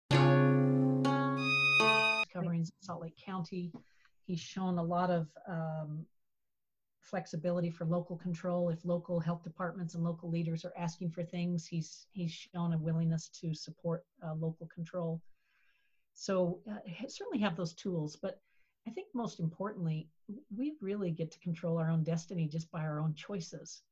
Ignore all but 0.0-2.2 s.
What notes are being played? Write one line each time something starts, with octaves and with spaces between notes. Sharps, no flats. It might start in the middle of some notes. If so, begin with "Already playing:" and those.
C#3 C4 D4 F4 C#5
C#4
D#6
A3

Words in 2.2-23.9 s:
coverings in Salt Lake County. He's shown a lot of um, flexibility for local control. If local health departments and local leaders are asking for things, he's he's shown a willingness to support uh, local control. So uh, certainly have those tools, but I think most importantly, we really get to control our own destiny just by our own choices.